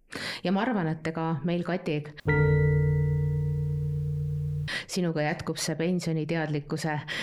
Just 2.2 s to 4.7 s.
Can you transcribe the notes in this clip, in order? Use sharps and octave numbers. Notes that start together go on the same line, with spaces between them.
G#1 F2 D3 A#4 B6